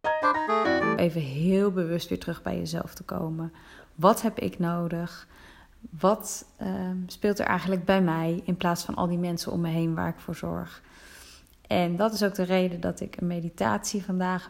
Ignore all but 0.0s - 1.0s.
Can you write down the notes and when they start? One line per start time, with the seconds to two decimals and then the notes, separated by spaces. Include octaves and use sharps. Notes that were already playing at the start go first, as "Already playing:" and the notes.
0.04 D#5 A#5 G#6
0.23 D4 C5 B5
0.34 D#4 A#6
0.48 A3 G#4
0.65 F2 E4 F#4 D5
0.81 E3 G3 A3 D5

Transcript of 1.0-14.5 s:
even heel bewust weer terug bij jezelf te komen. Wat heb ik nodig? Wat um, speelt er eigenlijk bij mij in plaats van al die mensen om me heen waar ik voor zorg? En dat is ook de reden dat ik een meditatie vandaag